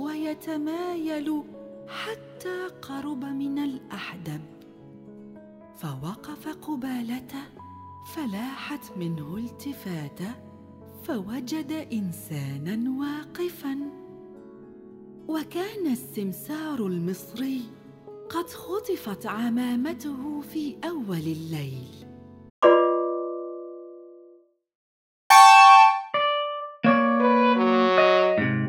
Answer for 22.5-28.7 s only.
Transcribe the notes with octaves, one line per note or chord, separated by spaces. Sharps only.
F4 B4 D5 D#5 C6 D6
G5 A5 C#6
D5
A#3 C#5 D5
B4
F#3
D#5
G#2 C3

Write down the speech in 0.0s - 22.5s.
ويتمايل حتى قرب من الأحدب. فوقف قبالته فلاحت منه التفاته فوجد إنسانا واقفا. وكان السمسار المصري قد خطفت عمامته في أول الليل.